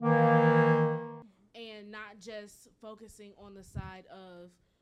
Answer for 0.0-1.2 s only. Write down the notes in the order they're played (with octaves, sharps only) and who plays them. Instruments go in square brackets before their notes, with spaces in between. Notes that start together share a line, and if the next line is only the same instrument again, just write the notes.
[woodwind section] D#3 E3 A#3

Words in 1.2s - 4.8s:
and not just focusing on the side of